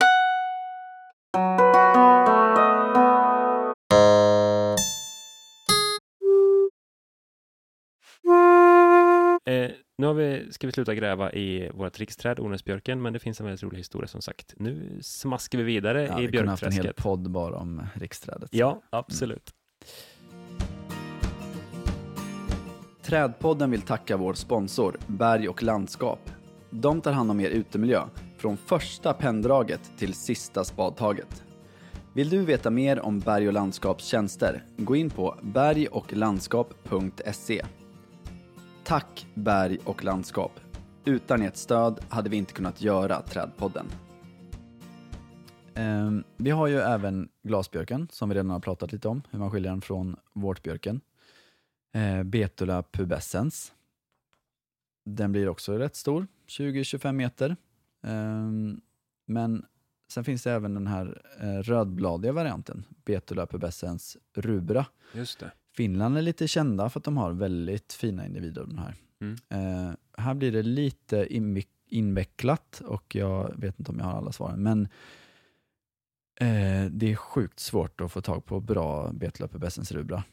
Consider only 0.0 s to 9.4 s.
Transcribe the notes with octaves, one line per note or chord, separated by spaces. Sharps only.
F#5
F#3
B4
F#4
B3
A3
D#5
B3
G#2
A5
G#4
G4
F4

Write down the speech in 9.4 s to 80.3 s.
Eh, nu har vi, ska vi sluta gräva i vårt riksträd, Ornäsbjörken, men det finns en väldigt rolig historia som sagt. Nu smaskar vi vidare Ja, i vi kunde haft en hel björkträsket. podd bara om riksträdet. Ja, absolut. Trädpodden vill tacka vår sponsor Berg och landskap. De tar hand om er utemiljö, från första penndraget till sista spadtaget. Vill du veta mer om Berg och landskaps tjänster? Gå in på bergochlandskap.se. Tack Berg och landskap. Utan ert stöd hade vi inte kunnat göra Trädpodden. Ehm, vi har ju även glasbjörken som vi redan har pratat lite om, hur man skiljer den från vårtbjörken. Eh, Betula pubescens. Den blir också rätt stor, 20-25 meter. Ehm, men sen finns det även den här eh, rödbladiga varianten, Betula pubescens rubra. Just det. Finland är lite kända för att de har väldigt fina individer av den här. Mm. Eh, här blir det lite invecklat och jag vet inte om jag har alla svaren, men eh, det är sjukt svårt att få tag på bra Betula pubescens rubra.